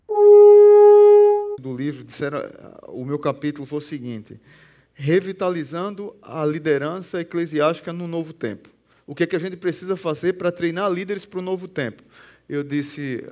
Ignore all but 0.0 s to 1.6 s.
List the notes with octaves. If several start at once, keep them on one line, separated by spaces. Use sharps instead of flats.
G#4